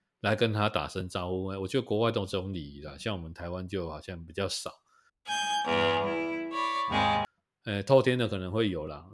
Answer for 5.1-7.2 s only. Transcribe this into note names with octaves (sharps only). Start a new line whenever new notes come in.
G#5 G6
E2 G2
E4
C#5 D5 B5
D#2 G#2 C3 G3 G#3